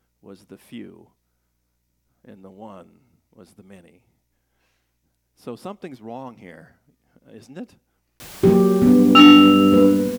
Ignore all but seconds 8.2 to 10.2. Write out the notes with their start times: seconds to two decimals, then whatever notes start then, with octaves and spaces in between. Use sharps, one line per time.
8.43 F#3 A#3 G4
8.82 G2 B3
9.15 D4 E6 F7
9.72 A#3 B4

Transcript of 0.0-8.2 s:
was the few and the 1 was the many. So something's wrong here, isn't it?